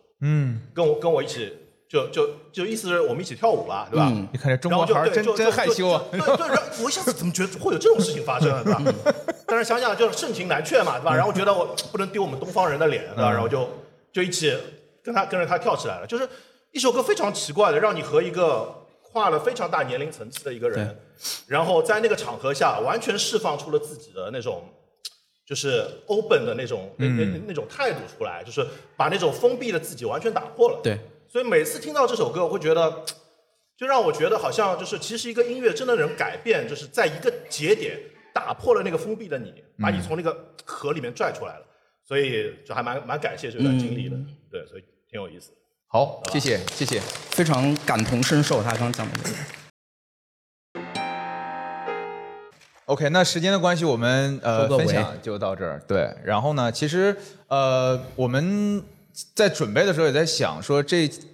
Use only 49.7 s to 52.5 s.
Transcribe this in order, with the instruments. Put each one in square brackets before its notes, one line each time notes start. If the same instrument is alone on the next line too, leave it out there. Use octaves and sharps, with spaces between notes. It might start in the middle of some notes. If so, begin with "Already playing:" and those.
[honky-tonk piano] B1 F2 F3
[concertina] C4 D#4 G#5 [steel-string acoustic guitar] G5
[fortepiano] G#4 A#4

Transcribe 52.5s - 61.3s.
OK，那时间的关系，我们呃分享就到这儿。对，然后呢，其实呃我们在准备的时候也在想说这